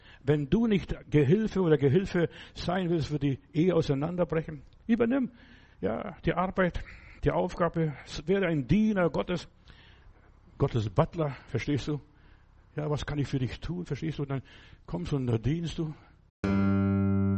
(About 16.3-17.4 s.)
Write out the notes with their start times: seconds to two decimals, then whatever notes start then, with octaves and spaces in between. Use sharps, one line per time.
16.44 G2